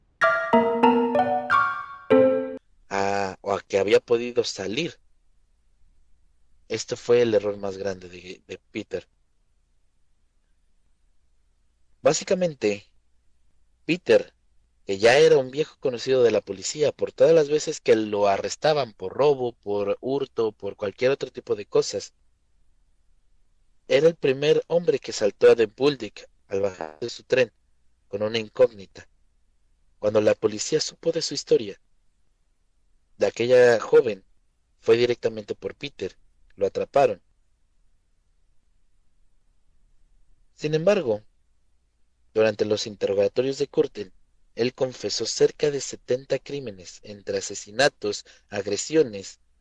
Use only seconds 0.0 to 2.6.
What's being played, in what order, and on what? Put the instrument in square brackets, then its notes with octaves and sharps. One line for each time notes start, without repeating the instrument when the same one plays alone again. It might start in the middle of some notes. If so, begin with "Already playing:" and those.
[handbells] E5 D6 F6 G#6 A#6
A#3 A#4 E5 A#5
B3 A#4 A5 A#5
D5 F#5
C#6 D6 F6 G6
C4 A4 C5